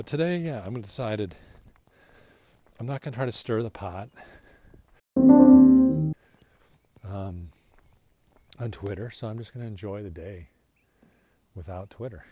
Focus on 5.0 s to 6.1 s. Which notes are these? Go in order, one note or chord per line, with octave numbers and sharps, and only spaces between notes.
D#2 C4
D4
C4
D#2
D#3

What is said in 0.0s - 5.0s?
But today, yeah, I'm decided I'm not going to try to stir the pot